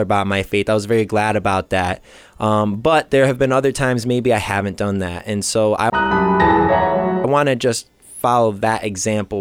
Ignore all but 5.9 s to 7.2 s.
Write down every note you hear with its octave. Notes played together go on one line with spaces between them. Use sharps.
C2 A#5 D#6 F#6
F#2 G4 A5 B5
F1 E3 G#4 G#5 A5 A#6
C#5 E5 F#5 A#5
F#3